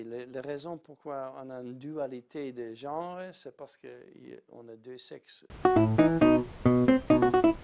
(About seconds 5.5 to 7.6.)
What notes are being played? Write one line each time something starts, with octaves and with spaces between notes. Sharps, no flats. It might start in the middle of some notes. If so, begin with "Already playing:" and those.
F#4
A2 E4
E3 D#4
B2 D#4
B2
C4
B2 D#4
F#4
F#4
E4